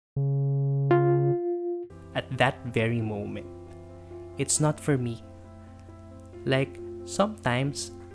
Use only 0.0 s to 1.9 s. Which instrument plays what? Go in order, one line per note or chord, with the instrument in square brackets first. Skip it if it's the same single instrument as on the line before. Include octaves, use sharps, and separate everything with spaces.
[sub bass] C#3
[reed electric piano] F4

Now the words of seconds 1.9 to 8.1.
at that very moment, it's not for me. Like, sometimes